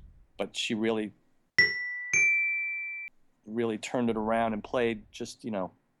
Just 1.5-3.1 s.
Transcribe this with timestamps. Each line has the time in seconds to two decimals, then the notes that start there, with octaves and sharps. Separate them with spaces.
1.59 B6
2.14 D7